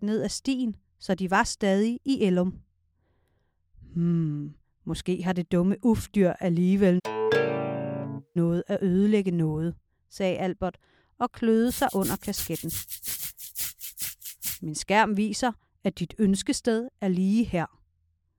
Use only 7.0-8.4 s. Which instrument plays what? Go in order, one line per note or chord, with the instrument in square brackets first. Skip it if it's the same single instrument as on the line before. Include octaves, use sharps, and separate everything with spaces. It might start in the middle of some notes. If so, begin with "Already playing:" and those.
[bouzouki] A2
[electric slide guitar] A2 C#3 E4 [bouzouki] F#3 G3 [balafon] A#4